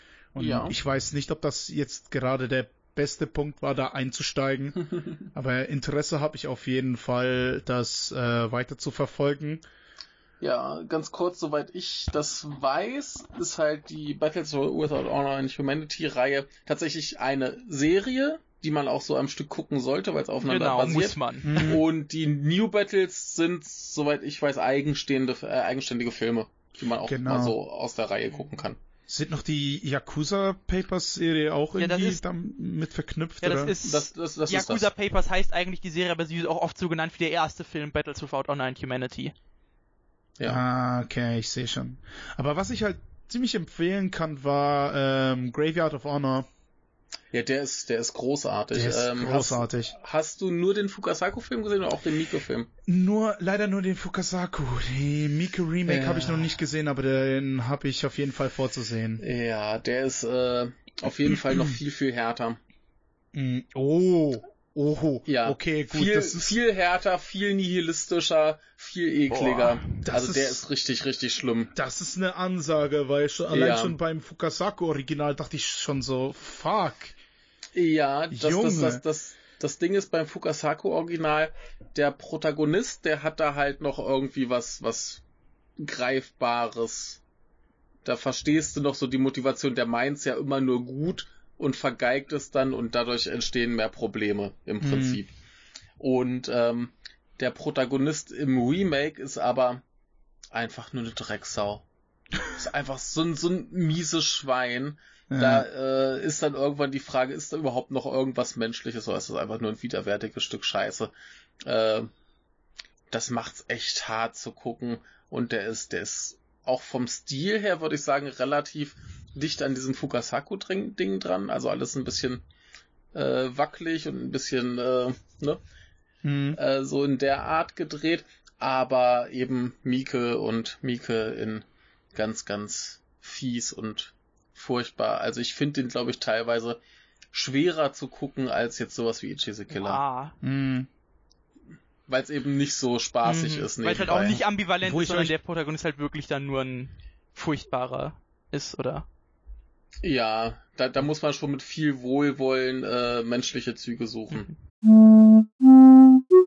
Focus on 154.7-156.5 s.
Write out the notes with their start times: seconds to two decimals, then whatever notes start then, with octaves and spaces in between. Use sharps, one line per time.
154.84 A3
155.62 C4
156.31 F#4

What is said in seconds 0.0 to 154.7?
und Ja. ich weiß nicht, ob das jetzt gerade der beste Punkt war, da einzusteigen. Aber Interesse habe ich auf jeden Fall, das äh, weiter zu verfolgen. Ja, ganz kurz, soweit ich das weiß, ist halt die Battles Without Honor and Humanity Reihe tatsächlich eine Serie, die man auch so am Stück gucken sollte, weil es aufeinander Genau, basiert. muss man. Mhm. Und die New Battles sind, soweit ich weiß, eigenstehende, äh, eigenständige Filme, die man auch Genau. mal so aus der Reihe gucken kann. Sind noch die Yakuza Papers Serie auch Ja, irgendwie ist- damit verknüpft? Ja, das oder? ist, Das, das, das ist Yakuza das. Papers heißt eigentlich die Serie, aber sie ist auch oft so genannt wie der erste Film Battles Without Honor and Humanity. Ja. Ah, okay, ich sehe schon. Aber was ich halt ziemlich empfehlen kann, war ähm, Graveyard of Honor. Ja, der ist, der ist großartig. Der ist Ähm, großartig. Hast, hast du nur den Fukasaku-Film gesehen oder auch den Miko-Film? Nur, leider nur den Fukasaku. Die Miku Remake Ja. habe ich noch nicht gesehen, aber den habe ich auf jeden Fall vorzusehen. Ja, der ist, äh, auf jeden Fall noch viel, viel härter. Mm, Oh, oh, Ja, okay, gut, viel, das ist viel härter, viel nihilistischer, viel ekliger. Boah, also der ist- ist richtig, richtig schlimm. Das ist eine Ansage, weil schon, allein Ja. schon beim Fukasaku-Original dachte ich schon so, fuck. Ja, das, das, Junge. das, das, das Ding ist beim Fukasaku-Original, der Protagonist, der hat da halt noch irgendwie was, was Greifbares. Da verstehst du noch so die Motivation, der meint's ja immer nur gut und vergeigt es dann und dadurch entstehen mehr Probleme im Mhm. Prinzip. Und ähm, der Protagonist im Remake ist aber einfach nur eine Drecksau. Ist einfach so ein, so ein mieses Schwein. Da äh, ist dann irgendwann die Frage, ist da überhaupt noch irgendwas Menschliches oder ist das einfach nur ein widerwärtiges Stück Scheiße? Äh, das macht's echt hart zu gucken und der ist, der ist auch vom Stil her, würde ich sagen, relativ dicht an diesem Fukasaku-Ding dran. Also alles ein bisschen äh, wackelig und ein bisschen äh, ne, Hm. äh, so in der Art gedreht, aber eben Mieke und Mieke in ganz, ganz fies und furchtbar. Also ich finde den, glaube ich, teilweise schwerer zu gucken als jetzt sowas wie Ichi the Killer, Ah. Hm. weil es eben nicht so spaßig Mhm. ist. Weil es halt auch nicht ambivalent Wo ist, sondern der Protagonist halt wirklich dann nur ein furchtbarer ist, oder? Ja, da, da muss man schon mit viel Wohlwollen äh, menschliche Züge suchen.